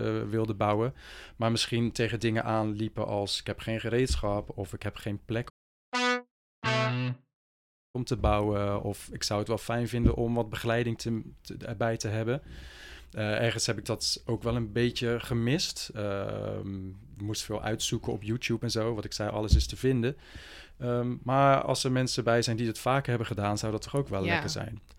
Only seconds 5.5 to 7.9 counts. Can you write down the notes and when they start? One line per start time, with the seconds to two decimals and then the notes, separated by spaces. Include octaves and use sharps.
5.94 B3
6.65 B2 A3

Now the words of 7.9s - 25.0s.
om te bouwen of ik zou het wel fijn vinden om wat begeleiding te, erbij te hebben. Eh, ergens heb ik dat ook wel een beetje gemist. Ehm, moest veel uitzoeken op YouTube en zo. Wat ik zei, alles is te vinden. Ehm, maar als er mensen bij zijn die het vaker hebben gedaan, zou dat toch ook wel Ja. lekker zijn.